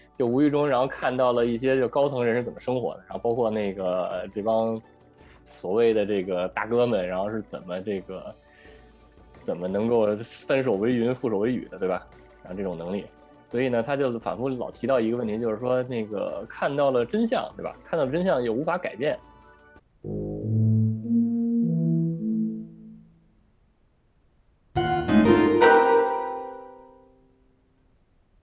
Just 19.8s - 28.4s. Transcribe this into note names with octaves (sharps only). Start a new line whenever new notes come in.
G#1
A2
A#3
E3
A3
D#2 F4 F#5
G#3 A3 C#4 D#4
D#4 F4 F#4 A4 A#4
C4 G4 A#4 B4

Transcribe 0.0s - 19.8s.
就无意中然后看到了一些就高层人是怎么生活的，然后包括那个这帮所谓的这个大哥们，然后是怎么这个怎么能够翻手为云覆手为雨的，对吧？然后这种能力，所以呢，他就反复老提到一个问题，就是说那个看到了真相，对吧？看到了真相又无法改变，